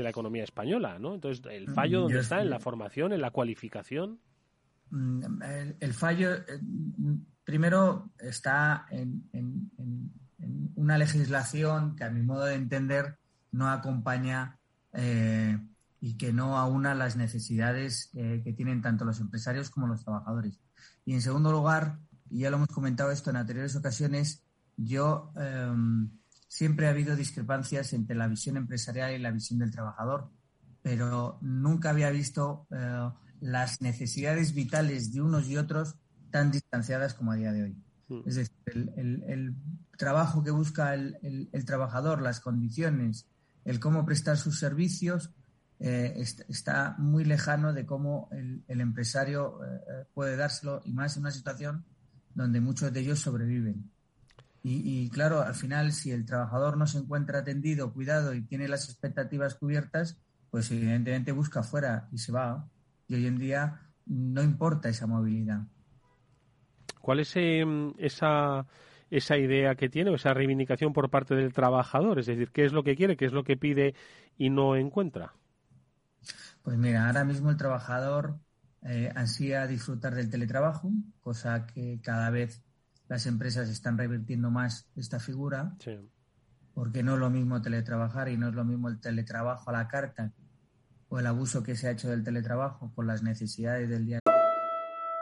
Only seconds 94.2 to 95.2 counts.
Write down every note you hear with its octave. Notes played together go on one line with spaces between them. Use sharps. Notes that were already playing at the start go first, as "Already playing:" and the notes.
E5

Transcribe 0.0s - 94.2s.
la economía española, ¿no? Entonces, ¿el mm, fallo dónde está? ¿En la formación? ¿En la cualificación? Mm, el, fallo, eh, primero, está en, en, en, una legislación que, a mi modo de entender, no acompaña eh, y que no aúna las necesidades eh, que tienen tanto los empresarios como los trabajadores. Y en segundo lugar, y ya lo hemos comentado esto en anteriores ocasiones, yo em, siempre ha habido discrepancias entre la visión empresarial y la visión del trabajador, pero nunca había visto eh, las necesidades vitales de unos y otros tan distanciadas como a día de hoy. Mm. Es decir, el, el, trabajo que busca el, el, trabajador, las condiciones, el cómo prestar sus servicios, eh, está muy lejano de cómo el, empresario eh, eh, puede dárselo y más en una situación donde muchos de ellos sobreviven. Y, claro, al final, si el trabajador no se encuentra atendido, cuidado y tiene las expectativas cubiertas, pues evidentemente busca afuera y se va. Y hoy en día no importa esa movilidad. ¿Cuál es esa, esa idea que tiene o esa reivindicación por parte del trabajador? Es decir, ¿qué es lo que quiere, qué es lo que pide y no encuentra? Pues mira, ahora mismo el trabajador eh, ansía disfrutar del teletrabajo, cosa que cada vez las empresas están revirtiendo más esta figura, porque no es lo mismo teletrabajar y no es lo mismo el teletrabajo a la carta o el abuso que se ha hecho del teletrabajo con las necesidades del día a